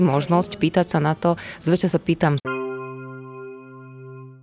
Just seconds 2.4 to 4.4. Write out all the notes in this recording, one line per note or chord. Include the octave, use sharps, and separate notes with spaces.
C3 G4 C6 F6 D#7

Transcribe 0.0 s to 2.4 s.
možnosť pýtať sa na to, zväčša sa pýtam